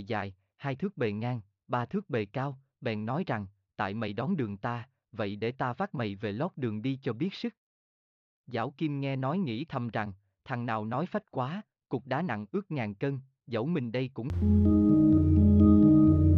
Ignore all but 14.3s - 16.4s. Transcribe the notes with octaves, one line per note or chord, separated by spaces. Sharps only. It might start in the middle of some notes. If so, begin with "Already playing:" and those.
Already playing: F2
G#3
D#4
D3
F2
G#3
D#4
D3
F2